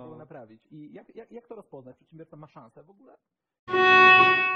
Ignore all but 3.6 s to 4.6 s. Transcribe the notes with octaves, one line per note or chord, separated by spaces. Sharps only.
F#4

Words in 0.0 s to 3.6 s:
było naprawić. I jak, jak, jak to rozpoznać? Przedsiębiorca ma szansę w ogóle?